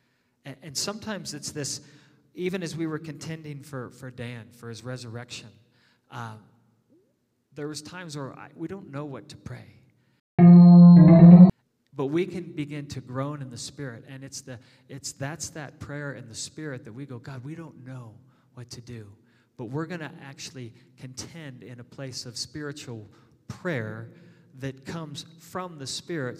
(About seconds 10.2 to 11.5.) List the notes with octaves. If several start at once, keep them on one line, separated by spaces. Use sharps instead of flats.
F3
D#3
E3
F3
F#3